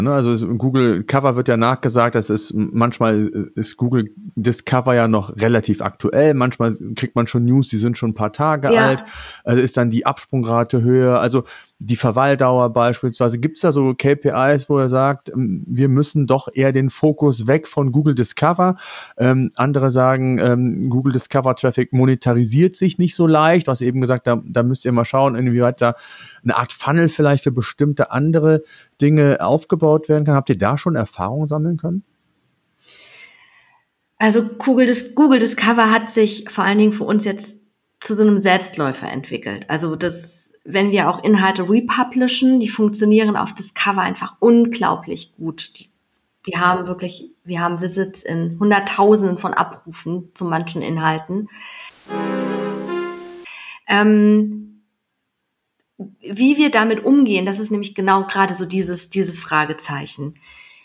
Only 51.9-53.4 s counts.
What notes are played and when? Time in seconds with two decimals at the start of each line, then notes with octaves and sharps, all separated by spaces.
52.08 E3 G3 C4 G#4
52.48 G#4
52.88 F4